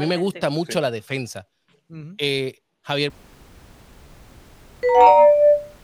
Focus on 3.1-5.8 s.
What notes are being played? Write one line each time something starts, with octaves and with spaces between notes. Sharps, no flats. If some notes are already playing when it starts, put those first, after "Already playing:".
B4
A#5
F#5
A#5
D5